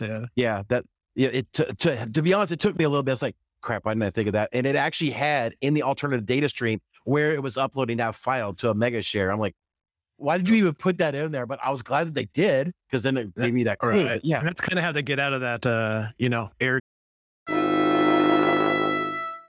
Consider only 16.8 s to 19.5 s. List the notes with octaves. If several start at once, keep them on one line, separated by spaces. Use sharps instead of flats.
G#1 D#4 F4 E5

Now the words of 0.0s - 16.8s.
Yeah. Yeah, that yeah. It to, to to be honest, it took me a little bit. It's like crap. Why didn't I think of that? And it actually had in the alternative data stream where it was uploading that file to a mega share. I'm like, why did you even put that in there? But I was glad that they did because then it gave me that clue. Right. Yeah, And that's kind of how they get out of that, uh, you know, air